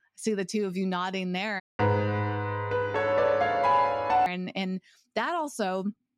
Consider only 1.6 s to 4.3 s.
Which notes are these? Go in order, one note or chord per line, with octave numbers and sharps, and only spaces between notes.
G#2 B4
B4
A4 C#5
B4 D5
C#5 F5
G#5 B5
F#5 A5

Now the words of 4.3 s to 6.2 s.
And, and that also